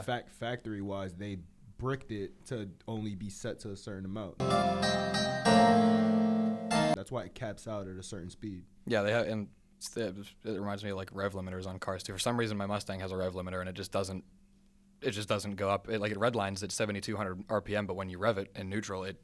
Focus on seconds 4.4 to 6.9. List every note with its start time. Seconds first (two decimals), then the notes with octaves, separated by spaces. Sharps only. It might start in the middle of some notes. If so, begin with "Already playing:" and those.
Already playing: F2 C3 G3 C4
4.50 D5 F5
4.82 D#5 G5
5.14 D#5 G5
5.45 A2 F3 A#3 D4 G5 A#5
6.71 D#3 A#3 D#4 F5 A5